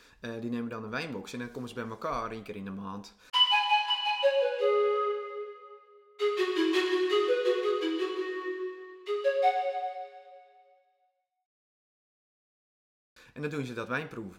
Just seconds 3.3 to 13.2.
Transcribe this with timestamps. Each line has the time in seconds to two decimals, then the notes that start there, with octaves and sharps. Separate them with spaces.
3.33 B5
3.51 G#5
3.69 G#5
3.87 B5
4.05 G#5
4.22 C#5
4.40 B4
4.59 G#4
6.19 G#4
6.37 F#4
6.56 E4
6.73 F#4
6.91 F#4
7.09 G#4
7.27 B4
7.45 F#4
7.62 G#4
7.81 E4
7.98 F#4
8.16 F#4
9.06 G#4
9.24 C#5
9.42 F#5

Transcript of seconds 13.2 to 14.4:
En dan doen ze dat wijnproeven.